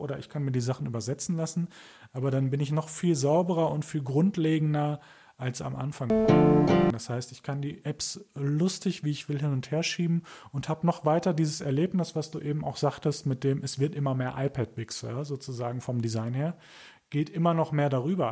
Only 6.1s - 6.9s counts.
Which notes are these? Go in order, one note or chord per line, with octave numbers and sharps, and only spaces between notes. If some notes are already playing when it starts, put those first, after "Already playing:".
Already playing: A3
F2 D3 F3
D3 F3 G3